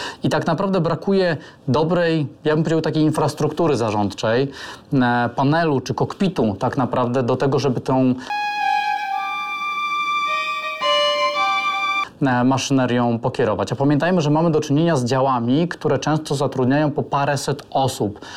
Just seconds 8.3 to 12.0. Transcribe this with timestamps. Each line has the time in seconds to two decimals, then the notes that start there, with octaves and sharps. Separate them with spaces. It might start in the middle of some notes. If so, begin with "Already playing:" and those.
Already playing: G#5
8.60 G5
9.15 D6
10.26 D#5
10.81 D5 C6
11.36 G5 D6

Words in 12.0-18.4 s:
e, maszynerią pokierować. A pamiętajmy, że mamy do czynienia z działami, które często zatrudniają po paręset osób,